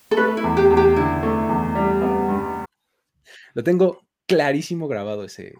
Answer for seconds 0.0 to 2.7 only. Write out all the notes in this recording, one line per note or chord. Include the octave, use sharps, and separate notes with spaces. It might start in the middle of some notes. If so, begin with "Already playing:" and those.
A4
A3 B4
E4
E2
G4
E2
G4
D3 E4
A3
E2
G3
B3
G2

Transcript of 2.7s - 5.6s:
Lo tengo clarísimo grabado ese.